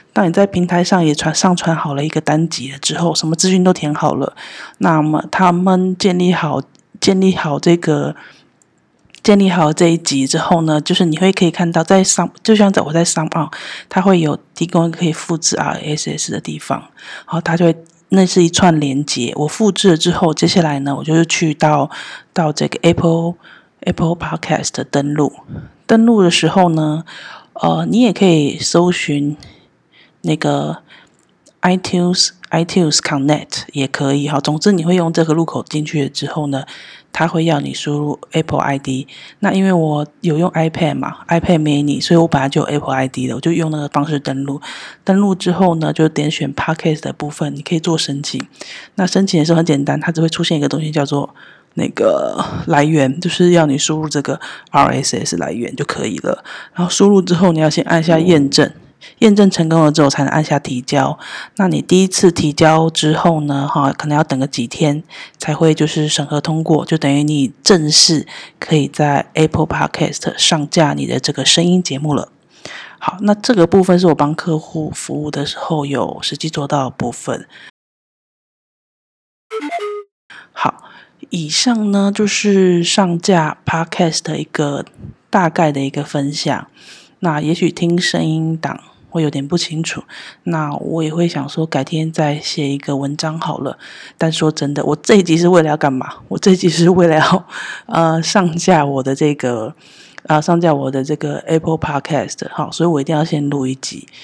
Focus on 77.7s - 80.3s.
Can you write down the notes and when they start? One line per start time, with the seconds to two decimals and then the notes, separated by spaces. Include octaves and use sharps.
79.51 A4
79.61 D4
79.70 F5
79.80 G#4